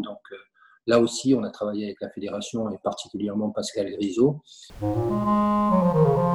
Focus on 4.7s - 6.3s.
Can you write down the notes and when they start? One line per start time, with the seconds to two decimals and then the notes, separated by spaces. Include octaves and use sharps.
4.80 G#2
4.95 A#2
5.09 G#3
5.25 G#3
5.71 F#3
5.82 F3
5.94 D#3
6.05 C#3
6.17 F3